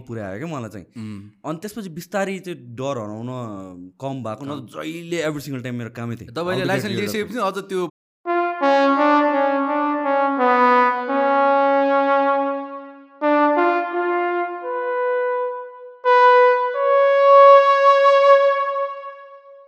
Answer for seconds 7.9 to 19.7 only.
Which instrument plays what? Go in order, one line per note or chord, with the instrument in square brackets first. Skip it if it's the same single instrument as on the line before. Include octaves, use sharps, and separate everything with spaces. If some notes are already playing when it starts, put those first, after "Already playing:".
[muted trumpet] F4
C#4
D4
C#4
D4
C#4
B3
C#4
D4
F4
F4
B4
B4
C#5